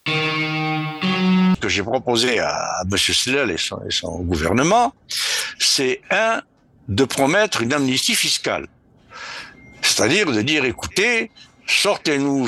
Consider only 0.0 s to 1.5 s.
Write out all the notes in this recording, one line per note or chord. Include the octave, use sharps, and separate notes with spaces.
D#3
F#3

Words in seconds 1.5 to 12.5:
que j'ai proposées à, à M. Slell et son, et son gouvernement, c'est un de promettre une amnistie fiscale, c'est-à-dire de dire écoutez, sortez-nous